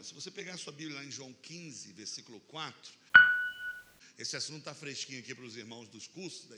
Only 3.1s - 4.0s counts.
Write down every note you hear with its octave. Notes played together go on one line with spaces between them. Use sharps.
F#6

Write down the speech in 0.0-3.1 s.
se você pegar a sua Bíblia lá em João 15, versículo 4,